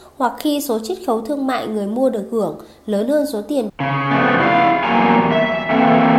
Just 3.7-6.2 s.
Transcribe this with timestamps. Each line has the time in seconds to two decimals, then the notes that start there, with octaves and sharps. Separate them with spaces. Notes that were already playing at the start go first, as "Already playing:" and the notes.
3.80 C#3
4.11 F2 G3 A3 B3
4.40 E4 F5
4.84 E2 F#3 G3 A#3 G#5 A#5
5.32 E5
5.70 E3 A#3 C4 A4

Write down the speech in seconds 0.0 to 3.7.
hoặc khi số chiết khấu thương mại người mua được hưởng lớn hơn số tiền